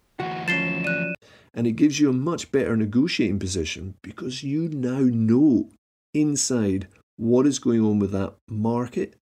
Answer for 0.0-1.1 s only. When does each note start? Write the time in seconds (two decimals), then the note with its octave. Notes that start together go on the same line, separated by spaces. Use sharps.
0.20 D2 E3 F#4
0.48 F3 F#3 C#4 A6 C7 E7 G7
0.84 D5 F#6 D#7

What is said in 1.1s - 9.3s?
And it gives you a much better negotiating position because you now know inside what is going on with that market